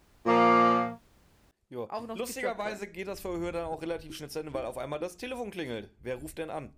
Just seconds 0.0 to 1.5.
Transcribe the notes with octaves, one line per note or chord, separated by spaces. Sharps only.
A#2 F3 A#3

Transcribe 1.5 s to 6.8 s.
Ja. Auch noch Lustigerweise geht das Verhör dann auch relativ schnell zu Ende, weil auf einmal das Telefon klingelt. Wer ruft denn an?